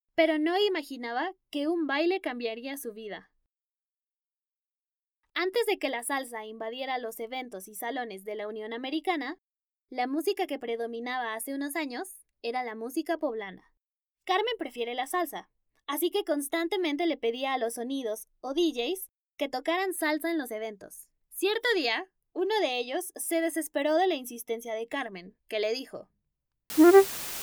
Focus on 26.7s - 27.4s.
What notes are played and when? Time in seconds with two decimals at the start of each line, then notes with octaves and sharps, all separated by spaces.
26.77 D#4
26.84 F4
26.92 G4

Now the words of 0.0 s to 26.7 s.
pero no imaginaba que un baile cambiaría su vida. Antes de que la salsa invadiera los eventos y salones de la Unión Americana, la música que predominaba hace unos años era la música poblana. Carmen prefiere la salsa, así que constantemente le pedía a los sonidos o DJs que tocaran salsa en los eventos. Cierto día, uno de ellos se desesperó de la insistencia de Carmen, que le dijo,